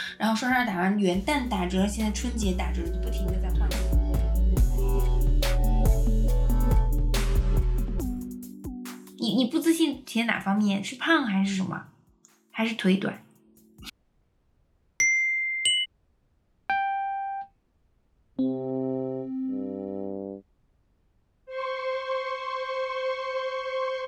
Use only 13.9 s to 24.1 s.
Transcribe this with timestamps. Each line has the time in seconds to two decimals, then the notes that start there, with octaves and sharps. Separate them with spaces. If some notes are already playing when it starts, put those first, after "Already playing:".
15.00 C7
15.65 F#7
16.70 G5
18.39 C3 C4
19.47 G2
21.46 C5 C6 C#6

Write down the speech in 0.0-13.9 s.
然后双十二打完元旦打折，现在春节打折，就不停的在换。你你不自信体现哪方面？是胖还是什么？还是腿短？